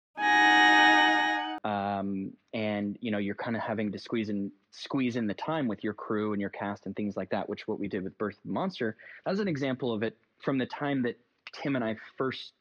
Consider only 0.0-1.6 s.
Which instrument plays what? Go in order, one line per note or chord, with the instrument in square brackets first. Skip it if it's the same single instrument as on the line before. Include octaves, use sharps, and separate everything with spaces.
[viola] D#4 F#5 [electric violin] G#5 A#6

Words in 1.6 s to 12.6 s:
um, and you know you're kind of having to squeeze in squeeze in the time with your crew and your cast and things like that, which what we did with Birth of a Monster. That was an example of it from the time that Tim and I first